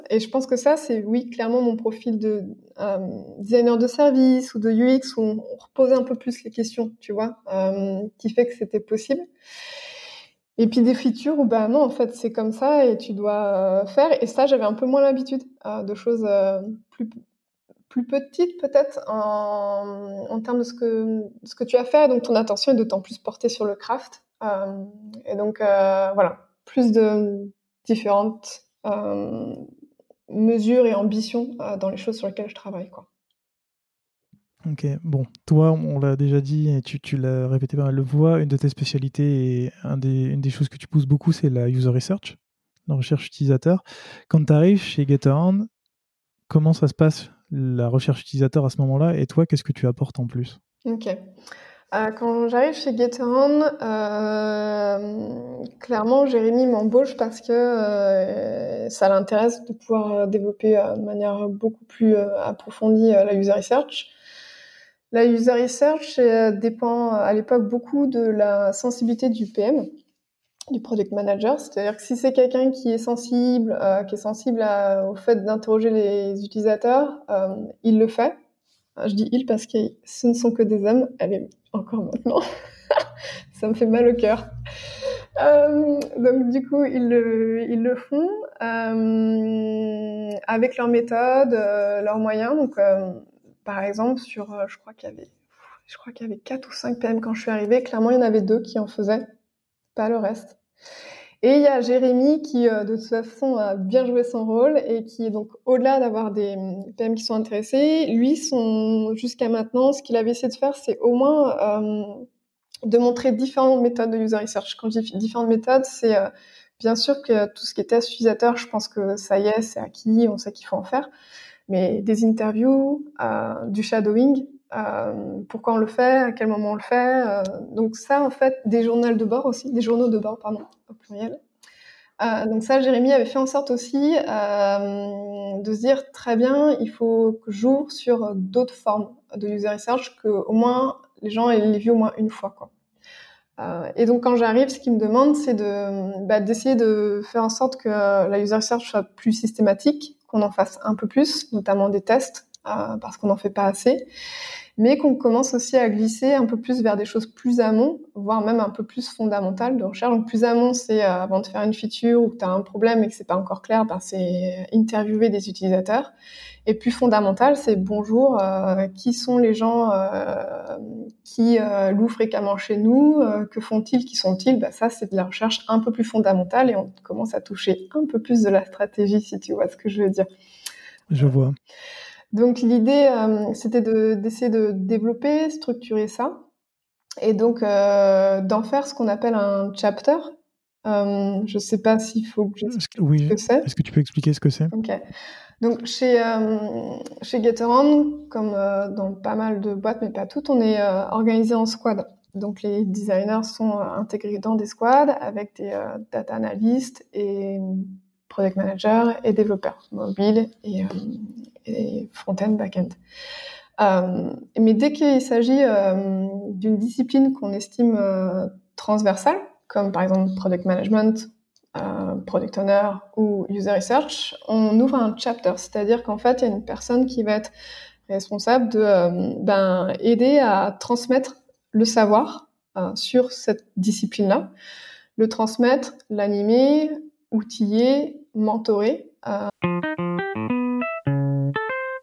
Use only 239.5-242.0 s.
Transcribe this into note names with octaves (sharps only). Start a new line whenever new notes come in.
F3
D#4
F3
G4
A2
B3
E5
C#3
A4
C5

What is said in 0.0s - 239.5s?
Et je pense que ça, c'est oui, clairement mon profil de euh, designer de service ou de UX où on, reposait un peu plus les questions, tu vois, euh, qui fait que c'était possible. Et puis des features où bah non, en fait, c'est comme ça et tu dois euh, faire. Et ça, j'avais un peu moins l'habitude de choses plus plus petites peut-être en, en termes de ce que ce que tu as fait. Donc ton attention est d'autant plus portée sur le craft. et donc voilà, plus de différentes euh, mesures et ambitions euh, dans les choses sur lesquelles je travaille. Quoi. Ok, bon, toi, on l'a déjà dit et tu, tu l'as répété pas mal de une de tes spécialités et une des choses que tu pousses beaucoup, c'est la user research, la recherche utilisateur. Quand tu arrives chez GetAround, comment ça se passe la recherche utilisateur à ce moment-là et toi, qu'est-ce que tu apportes en plus? Ok. Euh, quand j'arrive chez GetAround, euh, clairement, Jérémy m'embauche parce que euh, ça l'intéresse de pouvoir développer de manière beaucoup plus approfondie la user research. La user research dépend à l'époque beaucoup de la sensibilité du PM, du product manager. C'est-à-dire que si c'est quelqu'un qui est sensible, qui est sensible au fait d'interroger les utilisateurs, il le fait. Je dis il parce que ce ne sont que des hommes. Est encore maintenant. ça me fait mal au cœur. Euh, donc du coup, ils le, ils le font euh, avec leurs méthodes, euh, leurs moyens. Donc, par exemple, sur, je crois qu'il y avait, je crois qu'il y avait 4 ou 5 PM quand je suis arrivée. Clairement, il y en avait deux qui en faisaient, pas le reste. Et il y a Jérémy qui, euh, de toute façon, a bien joué son rôle et qui, donc, au-delà d'avoir des PM qui sont intéressés, lui, son, jusqu'à maintenant, ce qu'il avait essayé de faire, c'est au moins euh, de montrer différentes méthodes de user research. Quand je dis différentes méthodes, c'est euh, bien sûr que tout ce qui est test utilisateur, je pense que ça y est, c'est acquis, on sait qu'il faut en faire. Mais des interviews, du shadowing, pourquoi on le fait, à quel moment on le fait. donc ça, en fait, des journaux de bord aussi, des journaux de bord, pardon, au pluriel. Euh, donc ça, Jérémy avait fait en sorte aussi euh, de se dire très bien, il faut que j'ouvre sur d'autres formes de user research que au moins les gens aient les vu au moins une fois. Euh, et donc quand j'arrive, ce qu'il me demande, c'est de bah, d'essayer de faire en sorte que la user research soit plus systématique, qu'on en fasse un peu plus, notamment des tests, parce qu'on n'en fait pas assez mais qu'on commence aussi à glisser un peu plus vers des choses plus amont, voire même un peu plus fondamentales de recherche. Donc plus amont, c'est euh, avant de faire une feature ou que tu as un problème et que c'est pas encore clair, ben, c'est interviewer des utilisateurs. Et plus fondamental, c'est bonjour, euh, qui sont les gens euh, qui louent fréquemment chez nous, que font-ils, qui sont-ils? Ben, Ça, c'est de la recherche un peu plus fondamentale et on commence à toucher un peu plus de la stratégie, si tu vois ce que je veux dire. Je vois. Donc l'idée, euh, c'était d'essayer de, développer, structurer ça, et donc euh, d'en faire ce qu'on appelle un chapter. Euh, je ne sais pas s'il faut que j'explique oui. ce que c'est. Est-ce que tu peux expliquer ce que c'est? Ok. Donc chez chez comme dans pas mal de boîtes, mais pas toutes, on est organisé en squad. Donc les designers sont intégrés dans des squads avec des data analysts et product managers et développeurs mobiles et, et front-end, back-end. Euh, mais dès qu'il s'agit euh, d'une discipline qu'on estime euh, transversale, comme par exemple product management, product owner ou user research, on ouvre un chapter, c'est-à-dire qu'en fait, il y a une personne qui va être responsable de ben, aider à transmettre le savoir sur cette discipline-là, le transmettre, l'animer, outiller, mentorer,